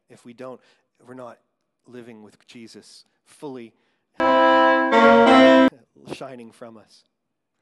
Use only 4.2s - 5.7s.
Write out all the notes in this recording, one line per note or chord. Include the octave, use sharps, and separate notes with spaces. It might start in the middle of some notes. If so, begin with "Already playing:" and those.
Already playing: C4 E4
A#3 C#4
C4 E4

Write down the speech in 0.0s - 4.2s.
If we don't, we're not living with Jesus fully